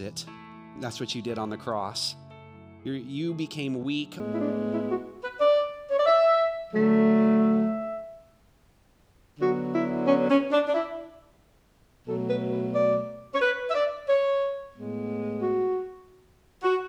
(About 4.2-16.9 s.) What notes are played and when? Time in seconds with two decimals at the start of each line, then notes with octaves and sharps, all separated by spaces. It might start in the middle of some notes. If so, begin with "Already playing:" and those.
Already playing: A2 G#3 B3
4.33 E4
4.39 D4
4.72 E4
4.89 F#4
5.23 B4
5.39 D5
5.89 C#5
5.98 D5
6.06 E5
6.73 D3 F#3 A3
7.39 E5
9.40 D3 F#3 B3 F#4
9.73 E4
10.07 C#4
10.29 C#4
10.51 D4
10.67 D4
10.74 E4
12.07 B2 F#3 A3 A4
12.29 B4
12.52 B4
12.74 D5
13.33 C#5
13.41 B4
13.69 E5
13.74 D5
14.08 C#5
14.74 A2 G#3 B3
15.41 F#4
16.63 F#4